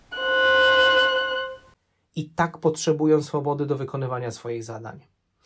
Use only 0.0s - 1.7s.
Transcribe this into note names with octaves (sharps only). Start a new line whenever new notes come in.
C5 F#6